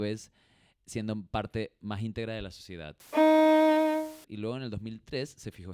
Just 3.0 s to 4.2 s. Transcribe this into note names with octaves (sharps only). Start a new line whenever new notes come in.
D#4